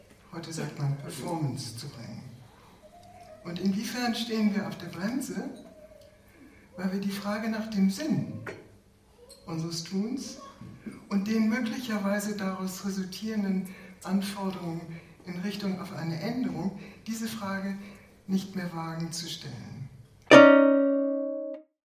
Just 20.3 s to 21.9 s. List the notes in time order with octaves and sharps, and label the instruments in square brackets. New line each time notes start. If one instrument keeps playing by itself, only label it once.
[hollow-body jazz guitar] C#4 D#4 D5